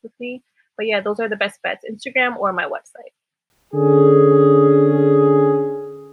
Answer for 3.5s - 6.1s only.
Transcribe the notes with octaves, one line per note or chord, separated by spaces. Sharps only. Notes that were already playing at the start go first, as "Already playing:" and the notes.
D3 C#4 G#4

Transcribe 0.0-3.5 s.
with me. But yeah, those are the best bets Instagram or my website.